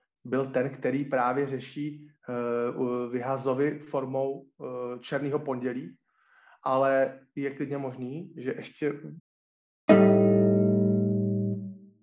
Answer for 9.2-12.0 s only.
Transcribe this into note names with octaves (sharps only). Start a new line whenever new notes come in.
A2 G3 A3 D#4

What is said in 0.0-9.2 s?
byl ten, který právě řeší uh, vyhazovi formou uh, černého pondělí, ale je klidně možný, že ještě